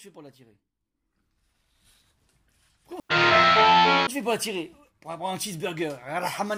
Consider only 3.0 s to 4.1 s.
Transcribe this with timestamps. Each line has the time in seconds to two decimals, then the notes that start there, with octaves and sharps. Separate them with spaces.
3.11 A#2 D#3 F4
3.31 F2 E5
3.56 A4
3.86 C#4